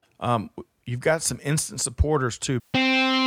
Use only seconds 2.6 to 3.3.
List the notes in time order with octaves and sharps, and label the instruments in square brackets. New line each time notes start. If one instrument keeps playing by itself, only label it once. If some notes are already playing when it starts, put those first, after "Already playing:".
[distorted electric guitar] C4